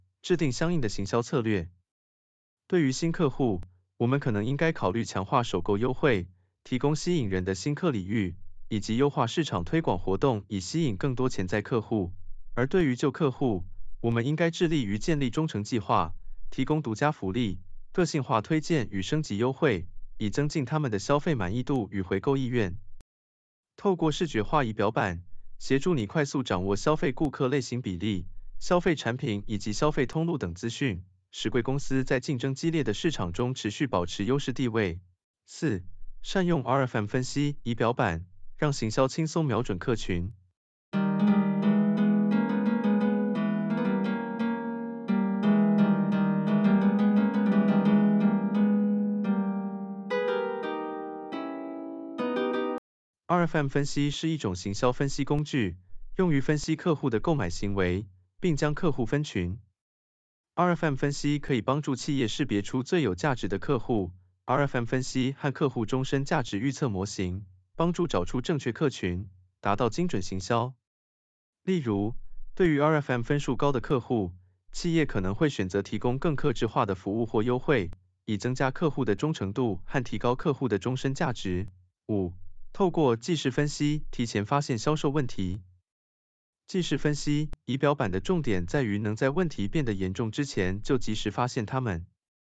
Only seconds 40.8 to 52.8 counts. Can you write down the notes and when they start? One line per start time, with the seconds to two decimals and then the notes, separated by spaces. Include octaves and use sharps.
40.93 D#3 G3
41.19 G#3
41.27 D#3 G3
41.62 E3 G#3
41.97 G#3 B3
42.31 A#3 C#4
42.49 G#3 B3
42.65 A#3 C#4
42.84 G#3 B3
43.00 G#3 B3
43.35 E3 G#3
43.70 A#3
43.77 B3
43.84 G3 A#3
44.04 A#3 C#4
44.39 A#3 C#4
45.08 G3 A#3
45.43 E3 G#3
45.78 D#3 G3
46.12 D#3 G3
46.47 E3 G#3
46.64 G3 A#3
46.81 G#3 B3
46.99 G#3 B3
47.16 A#3 C#4
47.34 G#3 B3
47.46 G3
47.52 E3 G#3
47.68 D#3 G3
47.85 E3 G#3
48.20 G3 A#3
48.54 G#3 B3
49.24 G3 A#3
50.10 G#4 B4
50.28 G4 A#4
50.63 D#4 G4
51.32 C#4 E4
52.18 B3 D#4
52.36 D#4 G4
52.53 D#4 G4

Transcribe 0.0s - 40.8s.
制定相应的行销策略。对于新客户，我们可能应该考虑强化首购优惠，提供吸引人的新客礼遇，以及优化市场推广活动，以吸引更多潜在客户。而对于旧客户，我们应该致力于建立忠诚计划。提供独家福利、个性化推荐与升级优惠，以增进他们的消费满意度与回购意愿。透过视觉化仪表板，协助你快速掌握消费顾客类型比例、消费产品以及消费通路等资讯，使贵公司在竞争激烈的市场中持续保持优势地位。四、善用 RFM 分析仪表板，让行销轻松瞄准客群。